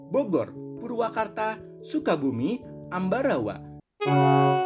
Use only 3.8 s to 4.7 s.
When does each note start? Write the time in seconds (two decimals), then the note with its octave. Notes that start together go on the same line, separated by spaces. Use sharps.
4.01 G#4
4.06 C#3 F#4